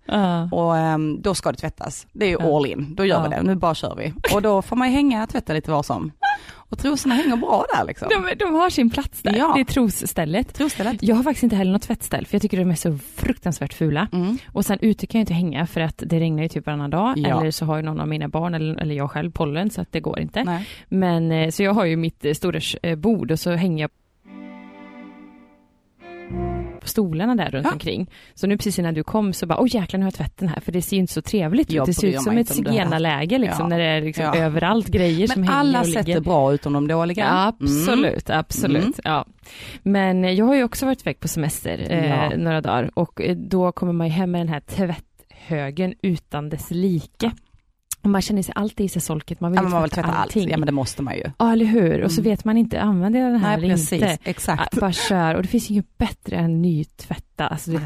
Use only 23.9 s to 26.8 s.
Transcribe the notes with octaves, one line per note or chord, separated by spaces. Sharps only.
G3 B3 D4
G3 C4 F4
B1 G#2 C3 E3 F4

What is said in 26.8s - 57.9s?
på stolarna där runt Ja. omkring. Så nu precis innan du kom så bara, åh jäklar nu har jag tvätten här, för det ser ju inte så trevligt ut. Det ser ut som ett zigenarläge liksom, Ja. när det är liksom överallt grejer som Men hänger alla och sätt ligger. är bra utom de dåliga. Ja, Mm. absolut, absolut. Mm. Ja. Men jag har ju också varit iväg på semester eh, Ja. några dagar och eh, då kommer man ju hem med den här tvätthögen utan dess like. Och man känner sig alltid i sig solket, man vill, Ja, man vill tvätta tvätta allt, allting. ja men det måste man ju. Ja, eller hur? Och så Mm. vet man inte, använder jag den här Nej eller precis, inte? exakt. Bara kör. Och det finns inget bättre än nytvätta, alltså det Nej.